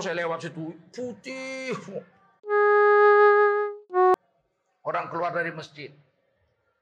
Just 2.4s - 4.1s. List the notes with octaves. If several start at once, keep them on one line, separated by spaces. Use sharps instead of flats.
G#4
F#4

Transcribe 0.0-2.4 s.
saya lewat situ, putih.